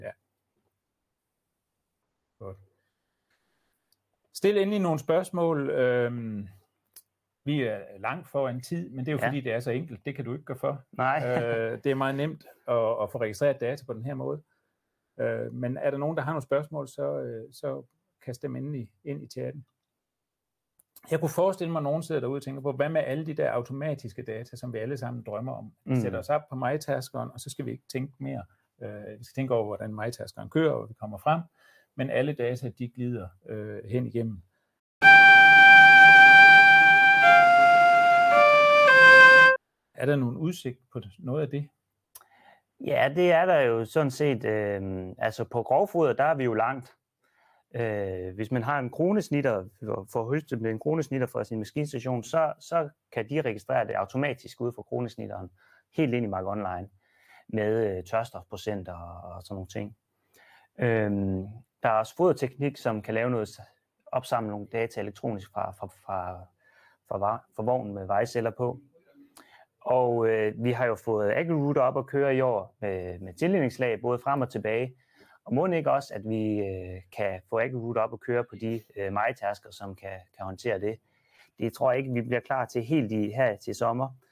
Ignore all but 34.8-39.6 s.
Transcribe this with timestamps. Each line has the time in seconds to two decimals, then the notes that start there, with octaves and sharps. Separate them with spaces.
35.04 G5
37.23 F5
38.33 D5
38.87 C5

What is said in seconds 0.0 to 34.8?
Ja. Godt. Stil endelig nogle spørgsmål. Øhm, vi er langt foran tid, men det er jo ja. fordi, det er så enkelt. Det kan du ikke gøre for. Nej. øh, det er meget nemt at, at få registreret data på den her måde. Øh, men er der nogen, der har nogle spørgsmål, så, øh, så kast dem endelig ind i chatten. Jeg kunne forestille mig, at nogen sidder derude og tænker på, hvad med alle de der automatiske data, som vi alle sammen drømmer om? Vi mm. sætter os op på MyTaskeren, og så skal vi ikke tænke mere. Øh, vi skal tænke over, hvordan MyTaskeren kører, og vi kommer frem. Men alle data, de glider øh, hen igennem.